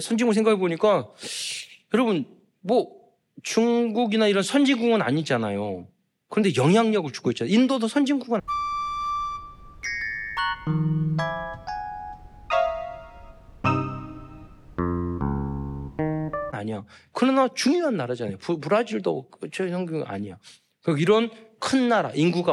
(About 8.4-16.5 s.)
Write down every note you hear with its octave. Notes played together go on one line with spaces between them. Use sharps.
D6
G#6 A#6 C7 C#7
A6
A#5 C#6 F#6 F#7
D#3 F3
C5 E5 G#5 B5 D6 G#6
F#5 G#5
C#5 E5 F5 A#5 D#6
G2 C3 D#4 D#6 E6
F2
C#2
D#3
D5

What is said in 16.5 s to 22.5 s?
아니야. 그러나 중요한 나라잖아요. 부, 브라질도 저 선진국 아니야. 이런 큰 나라, 인구가